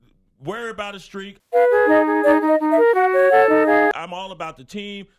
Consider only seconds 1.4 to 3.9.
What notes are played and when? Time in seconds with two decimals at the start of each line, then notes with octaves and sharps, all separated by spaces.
1.53 B4 F5
1.71 G#4
1.88 D#4 D#5
2.06 G#4
2.24 D#4 D5
2.41 D#4
2.48 D#5
2.60 D#4
2.71 E5
2.77 A#4
2.95 F#4 F#5
3.13 C#5
3.31 A4 F#5
3.49 D#4
3.66 G#4 F5